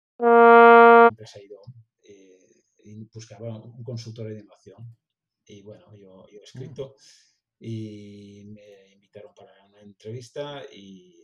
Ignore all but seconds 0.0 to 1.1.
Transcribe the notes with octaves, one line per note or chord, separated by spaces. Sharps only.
A#3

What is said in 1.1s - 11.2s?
empresa IDOM. buscaba un consultor de innovación. Y bueno, yo, yo he escrito y me invitaron para una entrevista y